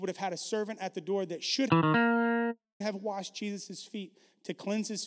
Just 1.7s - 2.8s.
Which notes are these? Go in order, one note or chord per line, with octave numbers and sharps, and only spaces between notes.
E3
D#3
A#3